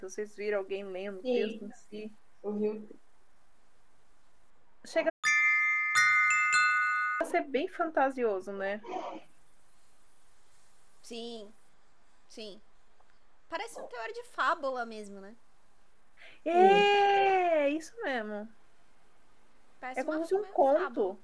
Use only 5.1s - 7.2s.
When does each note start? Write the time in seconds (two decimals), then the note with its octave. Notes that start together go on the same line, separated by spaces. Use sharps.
5.24 D#6 A6 C7 D7
5.95 D#6 F#6 A#6 C7
6.30 E7
6.53 D#6 F#6 E7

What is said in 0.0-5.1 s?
se vocês viram alguém lendo o Sim. texto em si. Vi. Chega